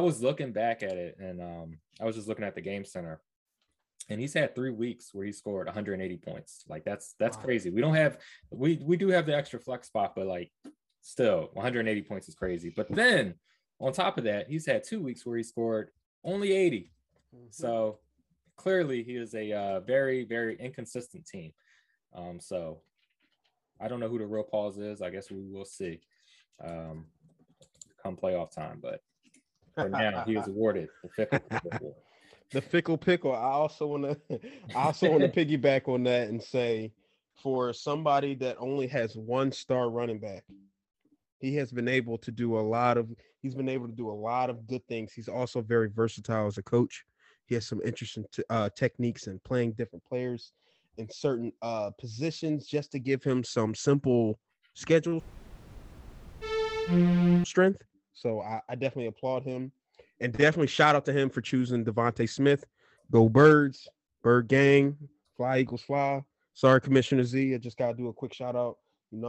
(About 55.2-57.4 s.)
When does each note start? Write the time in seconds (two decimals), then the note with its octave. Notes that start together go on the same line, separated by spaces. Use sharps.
56.40 A4
56.86 F3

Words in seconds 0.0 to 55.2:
was looking back at it, and um, I was just looking at the game center, and he's had three weeks where he scored 180 points. Like that's that's Wow. crazy. We don't have we we do have the extra flex spot, but like still 180 points is crazy. But then on top of that, he's had two weeks where he scored only 80. So clearly, he is a uh, very, very inconsistent team. Um, so I don't know who the real pause is. I guess we will see um, come playoff time. But now, he was awarded the fickle. Pickle the fickle pickle. I also want to, I also want to piggyback on that and say, for somebody that only has one star running back, he has been able to do a lot of. He's been able to do a lot of good things. He's also very versatile as a coach. He has some interesting t- uh, techniques in playing different players in certain uh, positions, just to give him some simple schedule